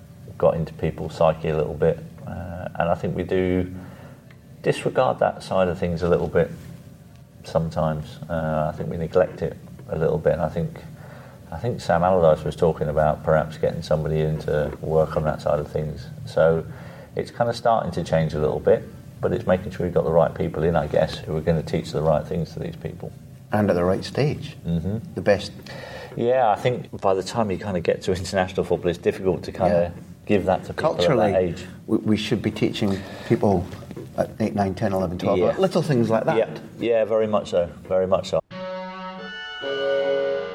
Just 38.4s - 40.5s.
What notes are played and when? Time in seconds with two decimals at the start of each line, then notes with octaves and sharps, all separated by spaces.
38.52 F#3
39.19 A4 F#5
39.62 C#3 A#4 C#5
40.03 C#3